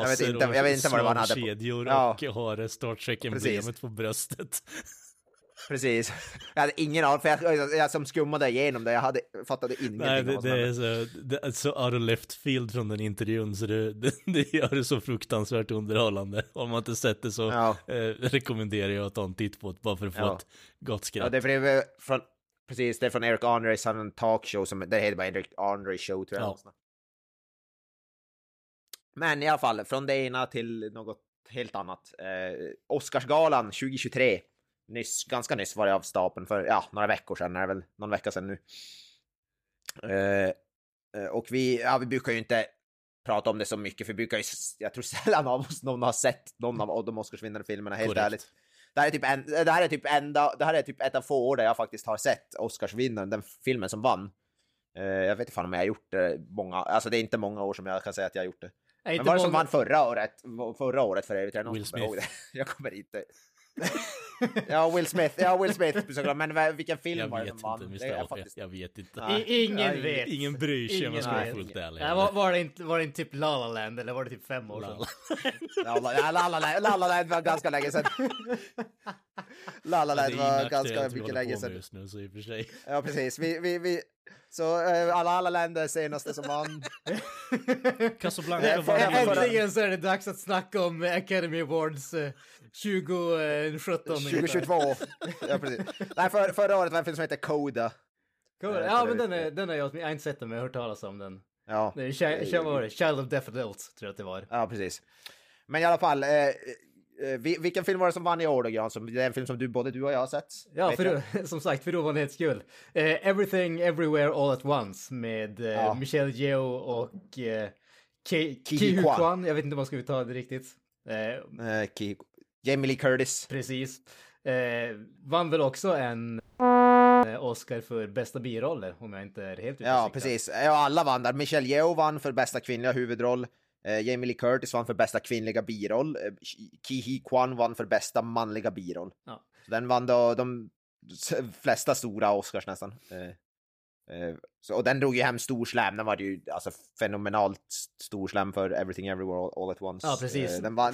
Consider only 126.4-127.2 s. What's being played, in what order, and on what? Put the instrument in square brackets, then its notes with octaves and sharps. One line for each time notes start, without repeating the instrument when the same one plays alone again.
[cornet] B3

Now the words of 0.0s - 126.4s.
jag vet inte, jag vet inte vad det var han hade på. kedjor ja. och har Star Trek-emblemet på bröstet. Precis. Jag hade ingen aning, för jag, jag, som skummade igenom det, jag hade, fattade ingenting. Nej, det, det är så, det är så out of left field från den intervjun, så det, det, det gör det så fruktansvärt underhållande. Om man inte sett det så ja. eh, rekommenderar jag att ta en titt på det, bara för att få ja. ett gott skratt. Ja, det är från, precis, det är från Eric Andres, han har en talkshow som, det heter bara Eric Andre show tror jag. Ja. Men i alla fall, från det ena till något helt annat. Eh, Oscarsgalan 2023 nyss, ganska nyss var det av stapeln för, ja, några veckor sedan, är väl någon vecka sedan nu. Uh, och vi, ja, vi brukar ju inte prata om det så mycket, för vi brukar ju, jag tror sällan av oss någon har sett någon av de Oscarsvinnande filmerna, helt Correct. ärligt. Det här, är typ en, det, här är typ enda, det här är typ ett av få år där jag faktiskt har sett Oscarsvinnaren, den filmen som vann. Uh, jag vet inte fan om jag har gjort det många, alltså det är inte många år som jag kan säga att jag har gjort det. Nej, Men var det som vann förra året? Förra året för övrigt? Will Smith. Jag kommer inte ja, Will Smith, ja, Will Smith såklart, men vilken film jag var det som vann? Jag, faktiskt... jag vet inte. I, ingen Nej, vet. Ingen bryr sig om jag ska vara fullt ärlig. Ja, var, var, det inte, var det inte typ La La Land eller var det typ fem år sedan? ja, La La Land, La La Land var ganska länge sedan. La La Land var ganska mycket länge sedan. just nu så i och för sig. Ja, precis. Vi, vi, vi, så äh, alla, alla länder senaste som vann. Casablanca var Äntligen så är det dags att snacka om Academy Awards eh, 2017. 2022. ja, precis. Nej, för, förra året var en film som heter Coda. Coda. Eh, ja, men den är, den är jag, jag har inte sett den, men jag har hört talas om den. Ja. Det är, Child, Child of Deaf Adults, tror jag att det var. Ja, precis. Men i alla fall, eh, Eh, vilken film var det som vann i år då, Jansson? Det är en film som du, både du och jag har sett. Ja, för, som sagt, för ovanlighets skull. Uh, Everything Everywhere All At Once med uh, ja. Michelle Yeoh och uh, Ki Ki Kwan. Jag vet inte om man ska uttala det riktigt. Uh, Ki Jamie Lee Curtis. Precis. Eh, vann väl också en